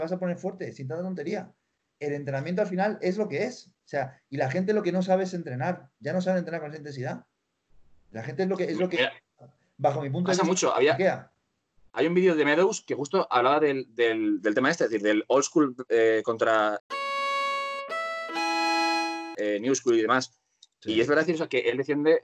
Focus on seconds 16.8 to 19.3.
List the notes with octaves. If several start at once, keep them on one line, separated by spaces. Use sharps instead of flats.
C#5
E5
E4 G#5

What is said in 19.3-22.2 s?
eh, new school y demás. Y es verdad decir, que él defiende,